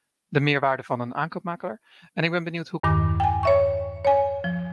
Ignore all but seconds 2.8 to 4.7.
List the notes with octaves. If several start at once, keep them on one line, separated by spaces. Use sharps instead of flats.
E2 G2 D#3 D6
G5 G#5
C#5 E5 C#6
C#5 G#5
F3